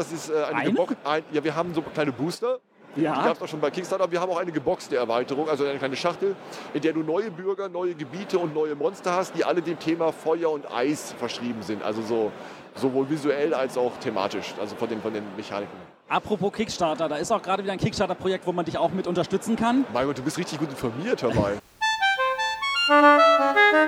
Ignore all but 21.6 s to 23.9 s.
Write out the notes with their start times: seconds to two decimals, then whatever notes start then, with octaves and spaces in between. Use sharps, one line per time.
21.82 A5
22.01 G5
22.18 C5
22.38 A5
22.62 C#6
22.75 F6
22.89 D4
23.01 D4
23.18 E5
23.39 C#4
23.55 G#4
23.73 D#4